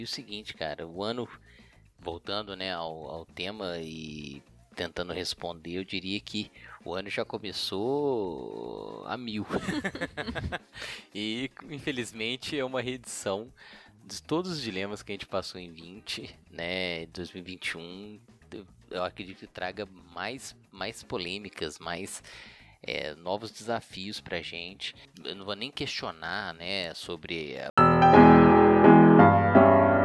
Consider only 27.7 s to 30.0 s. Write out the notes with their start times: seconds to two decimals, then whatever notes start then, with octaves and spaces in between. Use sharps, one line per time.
27.78 E1 E6
28.02 G5
28.13 E2 E3 G#3 G#5
28.49 E1
28.84 E2 E3 G#3
29.19 G2 F5
29.55 G3 C#4 E5